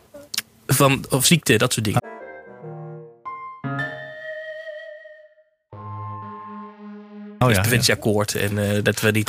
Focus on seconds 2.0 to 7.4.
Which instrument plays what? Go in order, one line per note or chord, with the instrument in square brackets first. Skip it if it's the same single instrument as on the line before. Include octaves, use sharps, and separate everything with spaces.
[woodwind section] G3 A3 A#3 E4
D#2 C5
B2 G3
A#2 D#3
[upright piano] C6
C#3
[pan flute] D#5 [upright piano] A6
[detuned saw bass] G#2 [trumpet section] A5 C6
[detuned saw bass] G#3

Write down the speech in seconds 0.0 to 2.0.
Van, of ziekte, dat soort dingen.